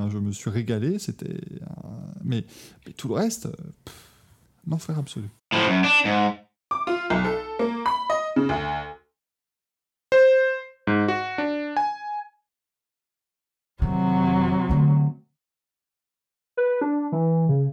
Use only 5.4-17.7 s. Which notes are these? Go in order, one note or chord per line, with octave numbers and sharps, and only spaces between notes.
A2 F3
F#2
D4
G#2
D6
F4
B1
A4
A#3
B5
D#5
C#3
D2
C5
G#2
F#4
D4
G#5
F1 C3 D#3 F#3
D3 A3
B4
D4
E3
C#3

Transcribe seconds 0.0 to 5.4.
hein, je me suis régalé, c'était. Mais, mais tout le reste, euh, pff, l'enfer absolu.